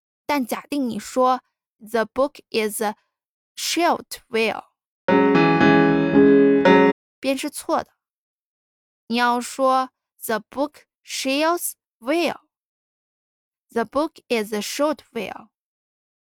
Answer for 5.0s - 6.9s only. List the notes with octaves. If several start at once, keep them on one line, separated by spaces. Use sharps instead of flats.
F#3 G#3 C#4 G#4
E3
E3 G#3 C#4 G#4
G#3 C#4 G#4
F#3 G#3 C#4 G#4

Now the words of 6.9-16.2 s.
便是错的。你要说 the book shelves well，the book is a short well。